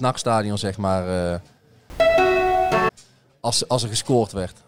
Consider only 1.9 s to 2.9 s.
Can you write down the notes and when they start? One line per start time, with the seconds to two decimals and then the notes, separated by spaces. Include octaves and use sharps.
2.00 E5
2.18 F#4
2.72 F#3 A3